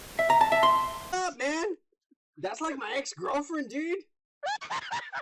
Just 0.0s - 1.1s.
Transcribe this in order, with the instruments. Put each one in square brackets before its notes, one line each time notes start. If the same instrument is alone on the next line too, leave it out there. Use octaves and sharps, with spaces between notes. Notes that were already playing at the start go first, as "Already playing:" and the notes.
[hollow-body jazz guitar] E5
A#5
A5
E5
C6